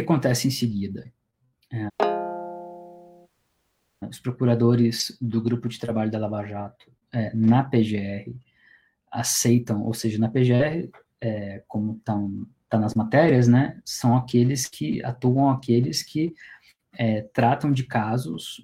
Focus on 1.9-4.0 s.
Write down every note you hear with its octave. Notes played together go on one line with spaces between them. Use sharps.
F3 G#3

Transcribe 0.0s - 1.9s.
acontece em seguida? é,